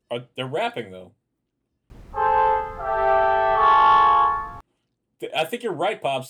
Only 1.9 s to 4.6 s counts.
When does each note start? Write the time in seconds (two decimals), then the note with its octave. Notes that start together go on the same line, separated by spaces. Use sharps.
2.15 G#4 A4 C5
2.80 G4 A4 E5
3.57 A#3 F4 G#4 A4 A5 C#6